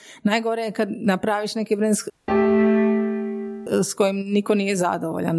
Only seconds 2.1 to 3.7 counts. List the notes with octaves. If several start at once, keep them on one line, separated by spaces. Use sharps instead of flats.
A3 G4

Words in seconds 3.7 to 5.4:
s kojim niko nije zadovoljan.